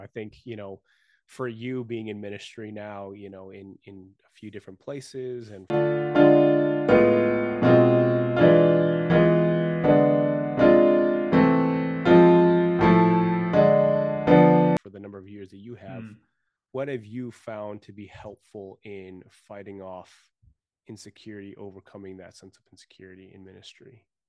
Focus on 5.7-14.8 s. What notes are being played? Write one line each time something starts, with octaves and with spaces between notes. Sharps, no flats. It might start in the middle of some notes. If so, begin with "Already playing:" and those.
Already playing: D3 A3 D4 F4
D3 G#3 D4 F4
A2 G#3 B3 F4
B2 G#3 C4 F4
E3 G#3 D4 F4
E3 G#3 B3 F4
D3 G#3 B3 D4
C3 G#3 D4 F4
C3 E3 A3 C4
F3 G#3 C4 F4
A2 F3 A3 E4
D3 G#3 D4
D3 F3 B3 D4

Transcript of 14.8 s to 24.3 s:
for the number of years that you have, mm. what have you found to be helpful in fighting off insecurity, overcoming that sense of insecurity in ministry?